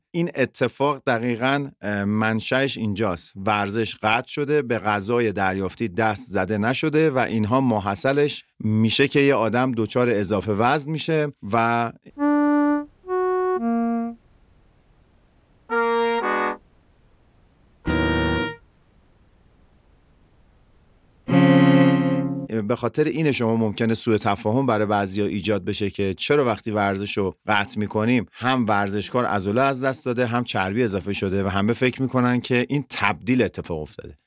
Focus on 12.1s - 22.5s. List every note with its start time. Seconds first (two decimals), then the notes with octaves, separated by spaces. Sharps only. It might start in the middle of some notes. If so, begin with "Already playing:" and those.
12.19 D4
13.06 F#4
13.59 A#3
15.70 A#3 A#4
16.21 G#3 B3 D4 F#4
17.87 D#2 A2 D#3 F#3 B3 A#4
21.30 C#3 F3 C4